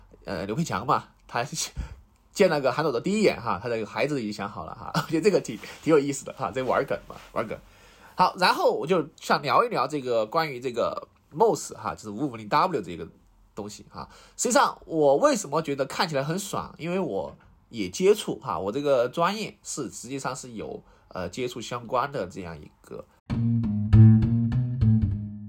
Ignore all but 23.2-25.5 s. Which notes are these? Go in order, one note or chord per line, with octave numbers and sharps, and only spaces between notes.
B2
A#2
G#2
A2
A#2
B2
A2
G2
G#2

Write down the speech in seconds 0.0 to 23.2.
呃刘培强嘛。他见那个韩朵的第一眼哈，他这个孩子已经想好了哈，我觉得这个挺挺有意思的哈，这玩梗嘛，玩梗。好，然后我就想聊一聊这个关于这个 MOS 哈，就是五五零 W 这个 东西哈。实际上，我为什么觉得看起来很爽？因为我也接触哈，我这个专业是实际上是有呃接触相关的这样一个